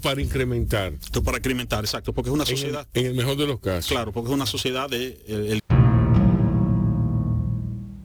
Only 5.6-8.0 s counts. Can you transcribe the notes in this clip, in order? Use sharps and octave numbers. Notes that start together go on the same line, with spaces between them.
A#1 D#2 A2 C3
F#3 G3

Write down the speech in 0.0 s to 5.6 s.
para incrementar, para incrementar, exacto, porque es una en el, sociedad, en el mejor de los casos. claro, porque es una sociedad de el, el